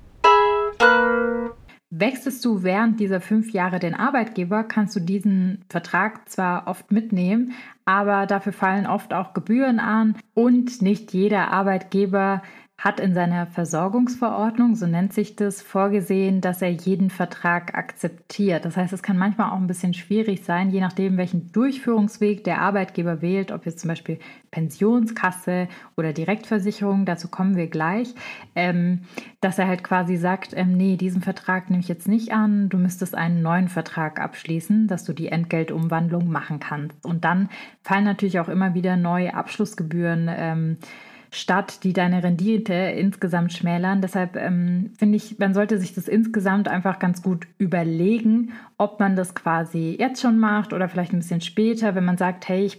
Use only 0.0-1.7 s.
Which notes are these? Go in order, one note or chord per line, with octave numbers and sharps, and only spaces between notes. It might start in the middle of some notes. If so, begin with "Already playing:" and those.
G#4 E5 B5
A#3 B4 F#6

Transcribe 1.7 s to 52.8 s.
Wechselst du während dieser fünf Jahre den Arbeitgeber, kannst du diesen Vertrag zwar oft mitnehmen, aber dafür fallen oft auch Gebühren an und nicht jeder Arbeitgeber hat in seiner Versorgungsverordnung, so nennt sich das, vorgesehen, dass er jeden Vertrag akzeptiert. Das heißt, es kann manchmal auch ein bisschen schwierig sein, je nachdem, welchen Durchführungsweg der Arbeitgeber wählt, ob jetzt zum Beispiel Pensionskasse oder Direktversicherung, dazu kommen wir gleich, ähm, dass er halt quasi sagt, ähm, nee, diesen Vertrag nehme ich jetzt nicht an, du müsstest einen neuen Vertrag abschließen, dass du die Entgeltumwandlung machen kannst. Und dann fallen natürlich auch immer wieder neue Abschlussgebühren. Ähm, statt, die deine Rendite insgesamt schmälern. Deshalb ähm, finde ich, man sollte sich das insgesamt einfach ganz gut überlegen, ob man das quasi jetzt schon macht oder vielleicht ein bisschen später, wenn man sagt, hey, ich